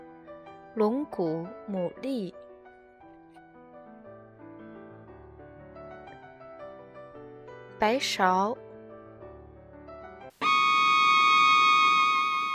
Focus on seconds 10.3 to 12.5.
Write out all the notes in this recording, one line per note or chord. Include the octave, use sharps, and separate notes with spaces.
C#6 D#6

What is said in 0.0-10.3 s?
龙骨、牡蛎、白芍、